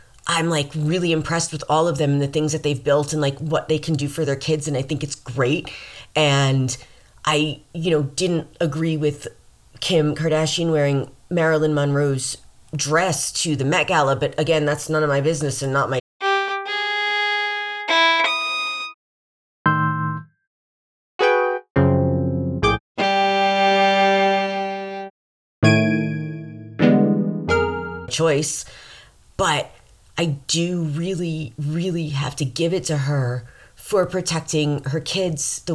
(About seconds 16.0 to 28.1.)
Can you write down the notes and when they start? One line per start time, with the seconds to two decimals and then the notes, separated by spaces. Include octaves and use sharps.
16.22 G4
16.67 G#4
17.88 E4
18.26 D#6
19.66 A2 D#3 C6 E6 G6
21.19 F#4 G#4 B4 G5
21.76 F#2 C#3 F3 C4
22.62 A#1 A2 G#4 G5 D6 G6
22.98 G3 G4
25.63 A2 D#3 A3 G#6 D7 D#7
26.79 D3 E3 G3 G#3 B3
27.48 F2 G#4 A#4 F6